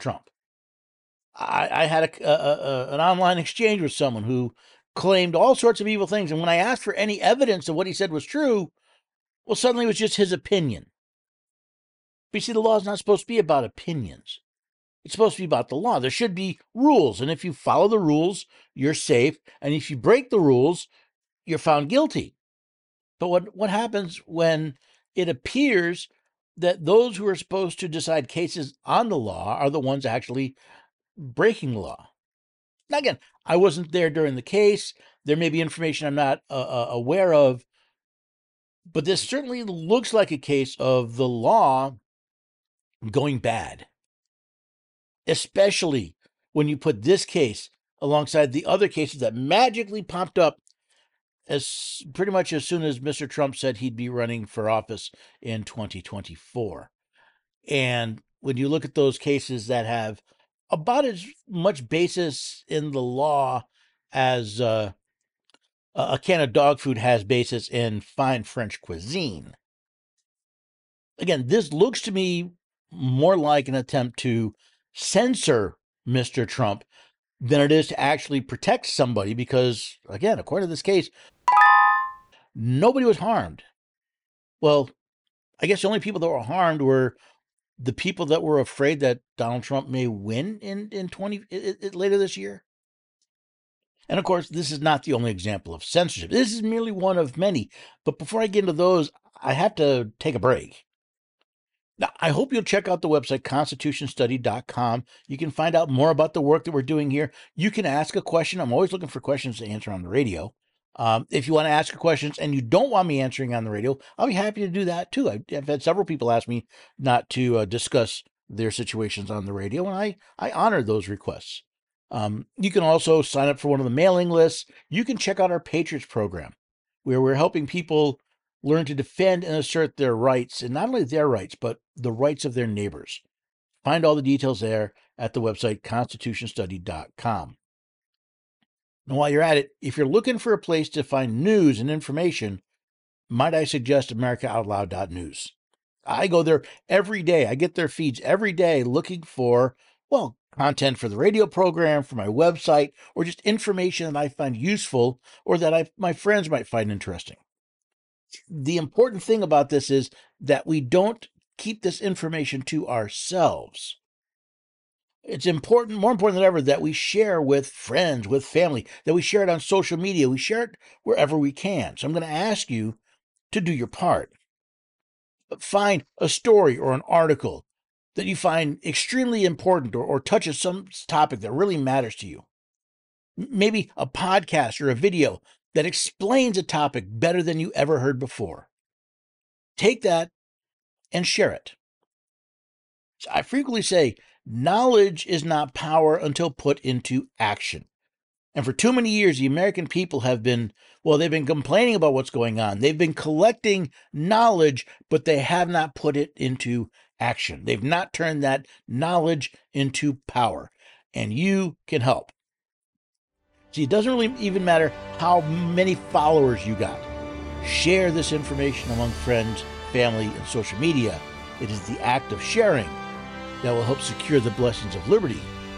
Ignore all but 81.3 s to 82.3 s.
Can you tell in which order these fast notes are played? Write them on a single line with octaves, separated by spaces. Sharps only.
B5 G#5 D#6 A6 C6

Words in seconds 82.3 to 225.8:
nobody was harmed. Well, I guess the only people that were harmed were the people that were afraid that Donald Trump may win in in 20 it, it, later this year. And of course, this is not the only example of censorship. This is merely one of many. But before I get into those, I have to take a break. Now, I hope you'll check out the website, constitutionstudy.com. You can find out more about the work that we're doing here. You can ask a question. I'm always looking for questions to answer on the radio. Um, if you want to ask questions and you don't want me answering on the radio, I'll be happy to do that too. I've had several people ask me not to uh, discuss their situations on the radio, and I, I honor those requests. Um, you can also sign up for one of the mailing lists. You can check out our Patriots program, where we're helping people learn to defend and assert their rights, and not only their rights, but the rights of their neighbors. Find all the details there at the website constitutionstudy.com. And while you're at it, if you're looking for a place to find news and information, might I suggest AmericaOutloud.news? I go there every day. I get their feeds every day looking for, well, content for the radio program, for my website, or just information that I find useful or that I, my friends might find interesting. The important thing about this is that we don't keep this information to ourselves. It's important, more important than ever, that we share with friends, with family, that we share it on social media, we share it wherever we can. So I'm going to ask you to do your part. Find a story or an article that you find extremely important or, or touches some topic that really matters to you. Maybe a podcast or a video that explains a topic better than you ever heard before. Take that and share it. So I frequently say knowledge is not power until put into action. And for too many years, the American people have been, well, they've been complaining about what's going on. They've been collecting knowledge, but they have not put it into action. They've not turned that knowledge into power. And you can help. See, it doesn't really even matter how many followers you got. Share this information among friends, family, and social media. It is the act of sharing that will help secure the blessings of liberty